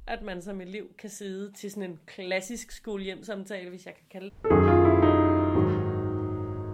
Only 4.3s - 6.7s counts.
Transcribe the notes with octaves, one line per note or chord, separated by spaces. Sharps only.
A4
F#2 D#3 F#3 G#4
F4
E4
D#4
G#2 D#3 F#3